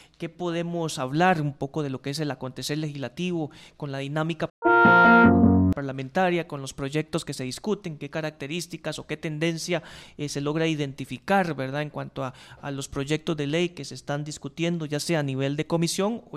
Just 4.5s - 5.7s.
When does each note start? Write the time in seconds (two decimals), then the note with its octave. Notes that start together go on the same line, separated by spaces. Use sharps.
4.65 F4 A#4
4.85 F3
5.04 A#3
5.24 F#2
5.43 F#2